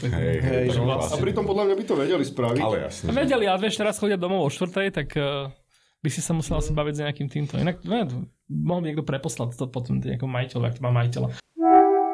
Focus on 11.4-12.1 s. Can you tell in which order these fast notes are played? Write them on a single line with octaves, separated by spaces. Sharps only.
E4 F#5 G4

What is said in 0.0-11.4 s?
hej, Hej, hej, a pritom podľa mňa by to vedeli spraviť. Ale jasne. A vedeli, ale vieš, teraz chodia domov o štvrtej, tak uh, by si sa musel asi baviť s nejakým týmto. Inak, ne, mohol by niekto preposlať to potom nejakého majiteľa, ak to má majiteľa.